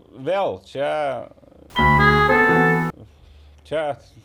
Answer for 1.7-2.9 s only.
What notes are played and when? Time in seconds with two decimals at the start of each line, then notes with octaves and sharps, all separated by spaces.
1.76 D2 B5 G7
1.99 G#4
2.28 B3 C4 A4 C5
2.49 E3 B3 F#4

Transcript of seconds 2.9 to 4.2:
čia